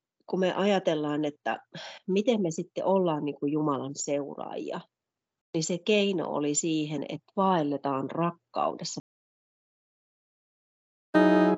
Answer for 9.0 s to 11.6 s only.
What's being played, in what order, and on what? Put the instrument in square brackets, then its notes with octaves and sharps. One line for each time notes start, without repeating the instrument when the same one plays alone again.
[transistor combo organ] F#3 E4 G#4 [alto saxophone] D#4